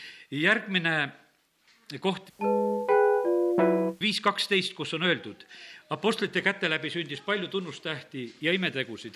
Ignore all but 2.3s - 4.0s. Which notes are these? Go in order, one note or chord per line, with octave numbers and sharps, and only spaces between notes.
G#3 B4 A5
G#4 B4 G5 G#5 F#6
F4 D5
F#3 E4 B4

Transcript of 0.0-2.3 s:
järgmine koht